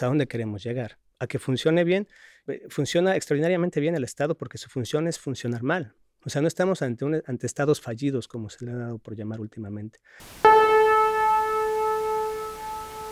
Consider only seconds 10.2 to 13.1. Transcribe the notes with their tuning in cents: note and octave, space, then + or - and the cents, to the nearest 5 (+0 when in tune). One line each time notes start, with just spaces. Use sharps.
A4 -25